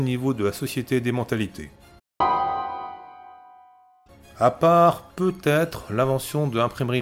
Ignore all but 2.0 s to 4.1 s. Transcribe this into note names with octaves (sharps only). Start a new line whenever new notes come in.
F#5 G5 B5 C6 D#6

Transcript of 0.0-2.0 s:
niveau de la société des mentalités.